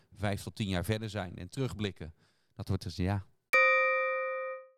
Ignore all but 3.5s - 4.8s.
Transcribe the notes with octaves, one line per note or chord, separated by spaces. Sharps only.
C5 D#6 A#6 D7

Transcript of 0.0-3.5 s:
vijf tot tien jaar verder zijn en terugblikken, dat wordt dus, ja,